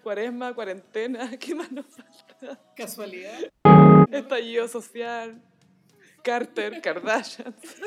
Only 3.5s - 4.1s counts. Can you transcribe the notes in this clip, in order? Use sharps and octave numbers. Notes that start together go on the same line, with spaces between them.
D#3 F#3 A3 C4 G#4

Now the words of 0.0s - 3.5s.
Cuaresma, cuarentena, ¿qué más nos falta? Casualidad.